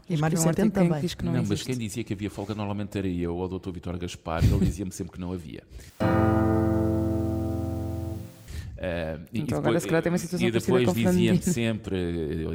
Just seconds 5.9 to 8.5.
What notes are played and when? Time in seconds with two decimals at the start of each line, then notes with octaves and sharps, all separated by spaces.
6.00 F2 A2 C3